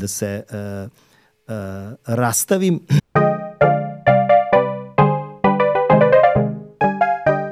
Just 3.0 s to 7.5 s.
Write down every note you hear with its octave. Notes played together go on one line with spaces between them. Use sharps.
D3 F3 G#3 D#5 G5
D3 F3 G#3 D5 F5
C3 G3 D5 F5
D5 F5
C3 G3 B4 D5
D3 G3 G#4 C5
D3 G3 G4 B4
B4 D5
G4 B4
C3 D#3 G#3 G#4 C5
B4 D5
C5 D#5
D5 F5
C3 D#3 G#3
D3 G3 G#5
F5 G#5
D3 G3 D#5 G5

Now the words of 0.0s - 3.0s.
da se uh, uh, rastavim,